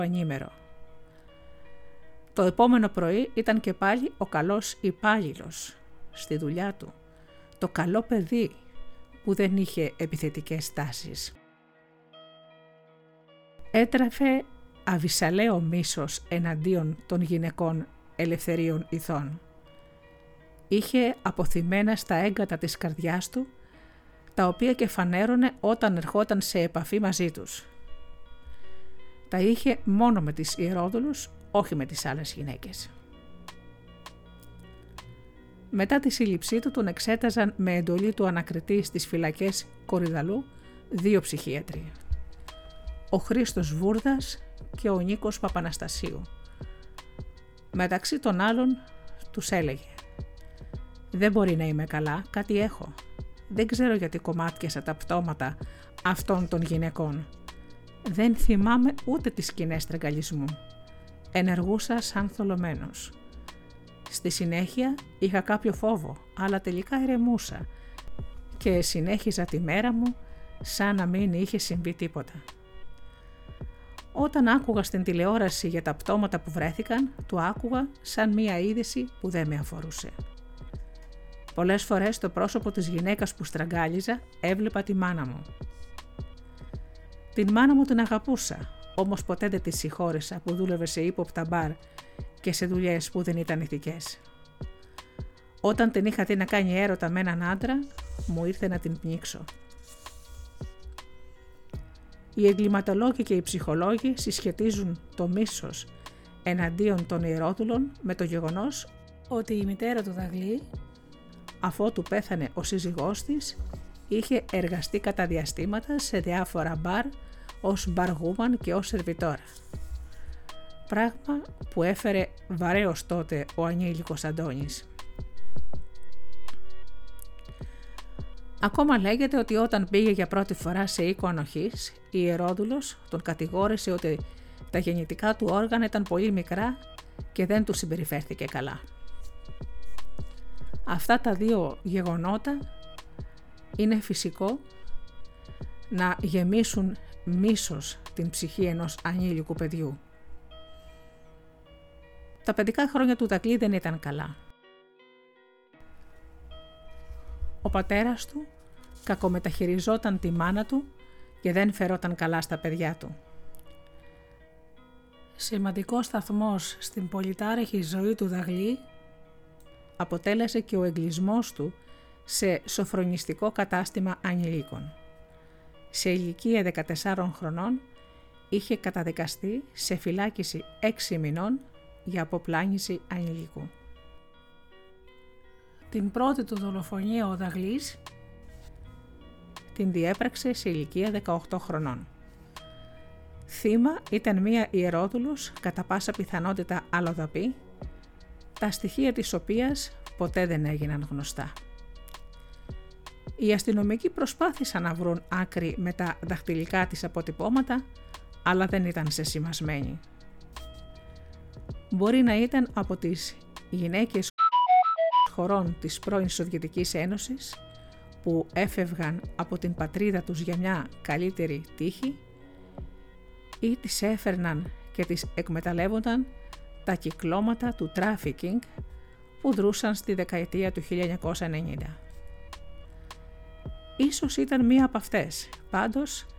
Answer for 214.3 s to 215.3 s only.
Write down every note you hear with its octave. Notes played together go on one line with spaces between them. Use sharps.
E6
B5
F#5
E6
E5
B5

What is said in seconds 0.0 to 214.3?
ανήμερο. Το επόμενο πρωί ήταν και πάλι ο καλός υπάλληλος στη δουλειά του, το καλό παιδί που δεν είχε επιθετικές τάσεις έτραφε αβυσαλαίο μίσος εναντίον των γυναικών ελευθερίων ηθών. Είχε αποθυμένα στα έγκατα της καρδιάς του, τα οποία και φανέρωνε όταν ερχόταν σε επαφή μαζί τους. Τα είχε μόνο με τις ιερόδουλους, όχι με τις άλλες γυναίκες. Μετά τη σύλληψή του τον εξέταζαν με εντολή του ανακριτή στις φυλακές Κορυδαλού δύο ψυχίατροι ο Χρήστος Βούρδας και ο Νίκος Παπαναστασίου. Μεταξύ των άλλων τους έλεγε «Δεν μπορεί να είμαι καλά, κάτι έχω. Δεν ξέρω γιατί κομμάτιασα τα πτώματα αυτών των γυναικών. Δεν θυμάμαι ούτε τις σκηνές τρεγκαλισμού. Ενεργούσα σαν θολωμένος. Στη συνέχεια είχα κάποιο φόβο, αλλά τελικά ηρεμούσα και συνέχιζα τη μέρα μου σαν να μην είχε συμβεί τίποτα. Όταν άκουγα στην τηλεόραση για τα πτώματα που βρέθηκαν, το άκουγα σαν μία είδηση που δεν με αφορούσε. Πολλές φορές το πρόσωπο της γυναίκας που στραγγάλιζα έβλεπα τη μάνα μου. Την μάνα μου την αγαπούσα, όμως ποτέ δεν της συγχώρεσα που δούλευε σε ύποπτα μπαρ και σε δουλειές που δεν ήταν ηθικές. Όταν την είχα δει να κάνει έρωτα με έναν άντρα, μου ήρθε να την πνίξω. Οι εγκληματολόγοι και οι ψυχολόγοι συσχετίζουν το μίσος εναντίον των ιερόδουλων με το γεγονός ότι η μητέρα του Δαγλή, αφότου πέθανε ο σύζυγός της, είχε εργαστεί κατά διαστήματα σε διάφορα μπαρ ως μπαργούμαν και ως σερβιτόρα. Πράγμα που έφερε βαρέως τότε ο ανήλικος Αντώνης. Ακόμα λέγεται ότι όταν πήγε για πρώτη φορά σε οίκο ανοχής, η Ιερόδουλος τον κατηγόρησε ότι τα γεννητικά του όργανα ήταν πολύ μικρά και δεν του συμπεριφέρθηκε καλά. Αυτά τα δύο γεγονότα είναι φυσικό να γεμίσουν μίσος την ψυχή ενός ανήλικου παιδιού. Τα παιδικά χρόνια του Δακλή δεν ήταν καλά. Ο πατέρας του κακομεταχειριζόταν τη μάνα του και δεν φερόταν καλά στα παιδιά του. Σημαντικός σταθμός στην πολυτάρεχη ζωή του Δαγλή αποτέλεσε και ο εγκλισμός του σε σοφρονιστικό κατάστημα ανηλίκων. Σε ηλικία 14 χρονών είχε καταδικαστεί σε φυλάκιση 6 μηνών για αποπλάνηση ανηλίκου. Την πρώτη του δολοφονία ο Δαγλής την διέπραξε σε ηλικία 18 χρονών. Θύμα ήταν μία ιερόδουλος κατά πάσα πιθανότητα αλλοδαπή, τα στοιχεία της οποίας ποτέ δεν έγιναν γνωστά. Οι αστυνομικοί προσπάθησαν να βρουν άκρη με τα δαχτυλικά της αποτυπώματα, αλλά δεν ήταν σεσημασμένοι. Μπορεί να ήταν από τις γυναίκες